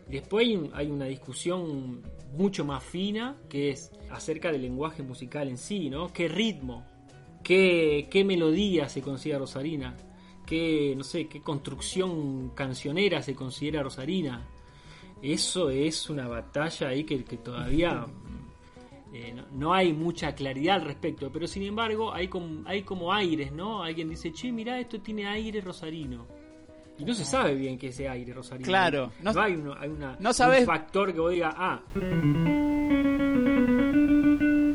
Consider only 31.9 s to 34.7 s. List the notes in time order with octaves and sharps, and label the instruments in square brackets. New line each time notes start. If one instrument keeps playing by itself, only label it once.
[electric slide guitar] G3
F#3
E3
D3
E3
D4
C#4
C#4
C#4
B3
C#4
B3
B3
C#4
D4
D4
D4
D4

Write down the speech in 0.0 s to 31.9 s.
Después hay una discusión mucho más fina que es acerca del lenguaje musical en sí, ¿no? ¿Qué ritmo? ¿Qué, qué melodía se considera rosarina? ¿Qué, no sé, qué construcción cancionera se considera rosarina? Eso es una batalla ahí que, todavía eh, no, no hay mucha claridad al respecto, pero sin embargo hay como, hay como aires, ¿no? Alguien dice, che, mirá, esto tiene aire rosarino. Y no se sabe bien qué es ese aire rosarino. Claro, no, no- hay, uno- hay una, no sabes- un factor que vos digas, ah,